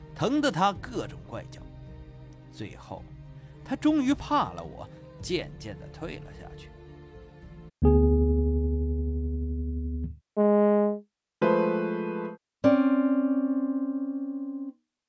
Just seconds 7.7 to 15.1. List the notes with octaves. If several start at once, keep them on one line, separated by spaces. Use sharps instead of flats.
D2 B3 G#4
G#3
F3 G#3 A3 B4 C5
C4 C#4 D5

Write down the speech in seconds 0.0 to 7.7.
疼得他各种怪叫。最后，他终于怕了我，渐渐地退了下去。